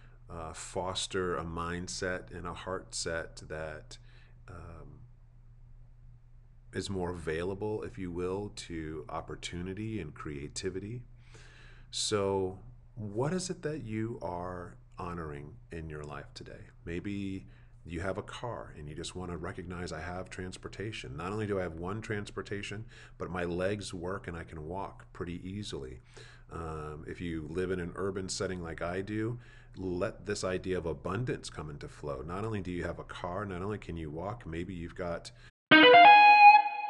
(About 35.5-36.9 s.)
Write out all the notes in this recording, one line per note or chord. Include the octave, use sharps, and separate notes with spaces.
D#4
B4
F5
G#5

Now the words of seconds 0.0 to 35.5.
uh, foster a mindset and a heart set that um, is more available, if you will, to opportunity and creativity. So, what is it that you are honoring in your life today? Maybe you have a car and you just want to recognize I have transportation. Not only do I have one transportation, but my legs work and I can walk pretty easily. Um, if you live in an urban setting like I do, let this idea of abundance come into flow. Not only do you have a car, not only can you walk, maybe you've got